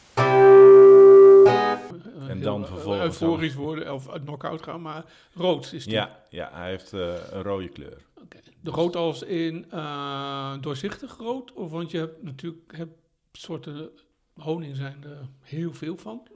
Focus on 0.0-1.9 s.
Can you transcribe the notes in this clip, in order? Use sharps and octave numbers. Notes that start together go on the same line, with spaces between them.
C3 G3 E4 G4
G#3 B3 D#4